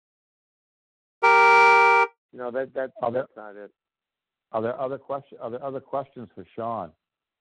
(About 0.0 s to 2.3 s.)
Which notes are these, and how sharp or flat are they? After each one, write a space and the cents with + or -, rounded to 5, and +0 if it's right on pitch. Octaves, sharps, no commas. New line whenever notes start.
G4 +0 A#4 +0